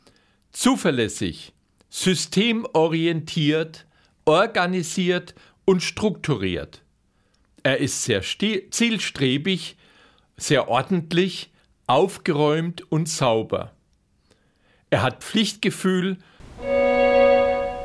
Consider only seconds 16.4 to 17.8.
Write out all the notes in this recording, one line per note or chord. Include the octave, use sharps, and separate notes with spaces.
B3 C#5